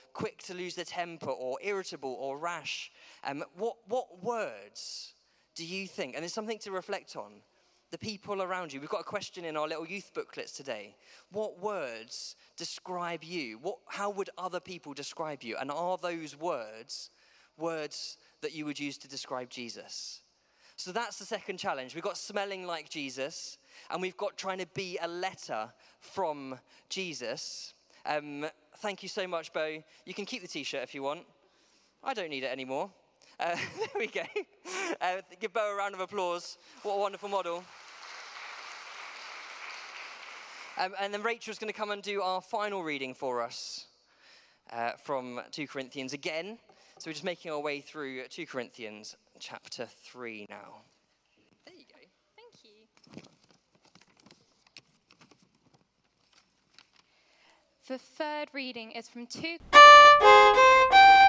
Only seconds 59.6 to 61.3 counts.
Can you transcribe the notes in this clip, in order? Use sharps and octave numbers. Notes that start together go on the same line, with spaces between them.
D5
G#4 C5
C5
G5